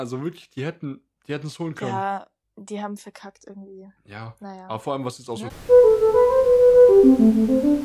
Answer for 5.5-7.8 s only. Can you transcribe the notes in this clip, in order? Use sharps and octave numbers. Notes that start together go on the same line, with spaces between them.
B4
A4
A4
B4
C5
B4
B4
B4
G4
C4
A3
A3
C4
D4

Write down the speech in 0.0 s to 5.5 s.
Also wirklich, die hätten die hätten es holen können. Ja, die haben verkackt irgendwie. ja. Naja. Aber vor allem, was jetzt auch so Ne?